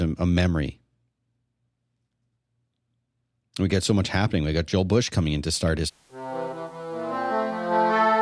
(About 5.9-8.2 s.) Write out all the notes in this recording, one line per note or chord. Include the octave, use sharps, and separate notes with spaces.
C3
E3
E3
E3
A#2
C4
A3
F3
A3
A4